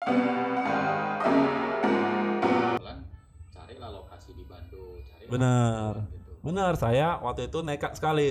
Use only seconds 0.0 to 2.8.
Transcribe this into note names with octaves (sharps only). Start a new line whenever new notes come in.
F5
C2 B2 G3 B3 F#5
F#5
G#2 D#3 G3 F5
D#5
D#2 C#3 F#3 A#3 C#4 E5
G#2 F3 A#3 F#5
A#1 A#2 F#3 B3 F#5